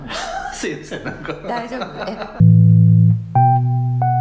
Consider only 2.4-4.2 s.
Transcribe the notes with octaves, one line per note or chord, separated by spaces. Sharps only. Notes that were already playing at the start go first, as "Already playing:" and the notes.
Already playing: A2 E3
B2 G5
F#5